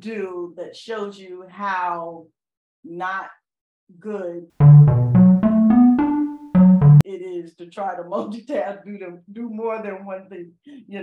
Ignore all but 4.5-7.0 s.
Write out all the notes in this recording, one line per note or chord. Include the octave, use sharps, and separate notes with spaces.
D3
B2
F#3
A3
B3
D4
F#3
D3